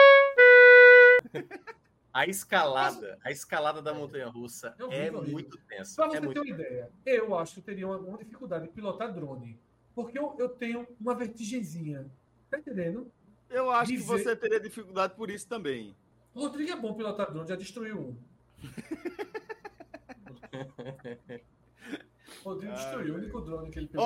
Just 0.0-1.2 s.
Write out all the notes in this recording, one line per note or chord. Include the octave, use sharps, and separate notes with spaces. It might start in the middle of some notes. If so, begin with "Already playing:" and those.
Already playing: C#5
B4